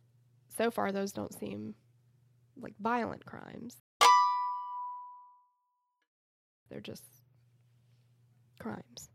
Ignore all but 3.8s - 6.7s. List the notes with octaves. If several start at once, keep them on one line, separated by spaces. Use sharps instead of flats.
B5 C6 D6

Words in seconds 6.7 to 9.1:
They're just crimes.